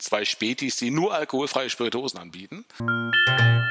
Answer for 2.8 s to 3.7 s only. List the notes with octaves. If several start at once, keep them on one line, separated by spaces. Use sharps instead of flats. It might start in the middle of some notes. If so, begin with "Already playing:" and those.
Already playing: A#2
F6
A6 E7 G7
C3
A#2 A6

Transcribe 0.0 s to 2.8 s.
zwei Spätis, die nur alkoholfreie Spirituosen anbieten.